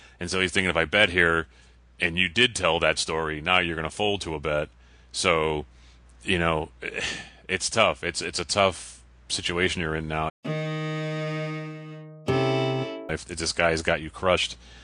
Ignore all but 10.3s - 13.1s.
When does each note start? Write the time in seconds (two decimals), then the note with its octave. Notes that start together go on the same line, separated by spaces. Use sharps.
10.45 D#3 D#4
12.28 C3 C#4 E4 A4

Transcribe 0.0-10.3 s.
and so he's thinking if I bet here and you did tell that story, now you're going to fold to a bet. So, you know, it's tough. It's it's a tough situation you're in now.